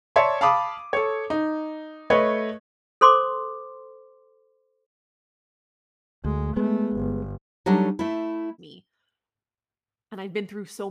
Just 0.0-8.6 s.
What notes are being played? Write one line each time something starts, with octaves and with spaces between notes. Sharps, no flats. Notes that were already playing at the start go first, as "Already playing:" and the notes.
C#5 D5 E5 A5 C6
F5 A5 B5 D6 D#6
A4 C#5
D#4
A3 B4 C#5 D#5
A4 C5 C6 D6
D2 G#3
G#3 A3 B3
G1
F#3 G3 A3 D4 D#4
A3 E4